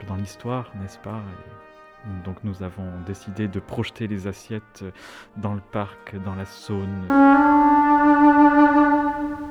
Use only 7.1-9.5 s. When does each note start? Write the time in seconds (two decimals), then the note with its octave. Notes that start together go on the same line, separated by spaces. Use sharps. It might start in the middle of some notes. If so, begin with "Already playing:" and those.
Already playing: C#4
7.35 D4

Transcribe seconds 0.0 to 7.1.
dans l'histoire, n'est-ce pas? Donc nous avons décidé de projeter les assiettes dans le parc, dans la Saône,